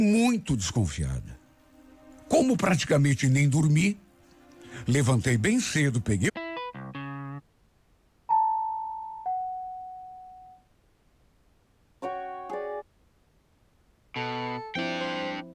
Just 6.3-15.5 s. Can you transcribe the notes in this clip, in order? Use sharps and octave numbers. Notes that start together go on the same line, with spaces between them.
E4
B4
C2
C#3
A5 A#5
F#5
F#4 C#5 G5 C#6
G#4 D5
B2 A4
F3 C4 D4 E4 G5
C5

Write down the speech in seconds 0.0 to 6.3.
muito desconfiada. Como praticamente nem dormi, Levantei bem cedo, peguei